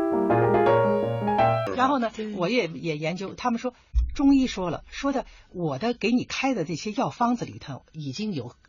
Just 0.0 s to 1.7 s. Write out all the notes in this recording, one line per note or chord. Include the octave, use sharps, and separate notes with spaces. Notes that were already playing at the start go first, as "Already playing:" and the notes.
Already playing: E4 G4
G3 A#3
A#2 F4 G#4
G4 A#4
G#3
F4 G#4
A#2 A#4 C#5
G#3
A#2
G#3
G#5
A#2 E5 G5